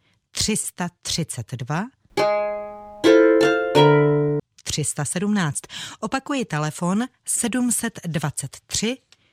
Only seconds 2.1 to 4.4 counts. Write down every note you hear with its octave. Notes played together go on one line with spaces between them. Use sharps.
G#3 G#4
E4 F4 A4 C5
C5 F5 A5
D3 A#4 E5 B5